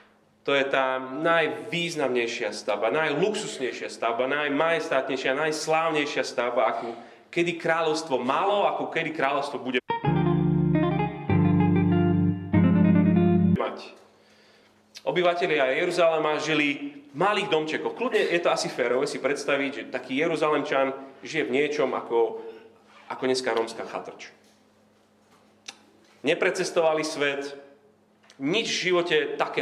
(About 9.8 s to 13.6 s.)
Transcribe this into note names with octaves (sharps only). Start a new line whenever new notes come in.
A#4
D2 D3 F3 G#4
G4
F4
D#4
F4
G4
G#4
G2 D3 F3 G4
F4
G#4
G4
F4
G2 F3 G#3 D#4
C4
D4
D#4
D4
D#4
F4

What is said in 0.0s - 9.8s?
to je tá najvýznamnejšia stavba, najluxusnejšia stavba, najmajestátnejšia, najslávnejšia stavba, akú kedy kráľovstvo malo, ako kedy kráľovstvo bude